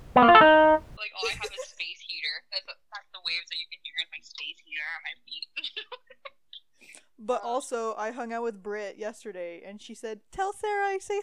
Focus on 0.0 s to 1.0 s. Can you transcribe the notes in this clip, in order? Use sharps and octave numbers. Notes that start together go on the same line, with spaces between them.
B3
A#3
F4
A4
D#4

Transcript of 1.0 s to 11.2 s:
Like all I have is space heater. That's that's the waves that you can hear is my space heater on my feet. But also, I hung out with Brit yesterday, and she said, "Tell Sarah I say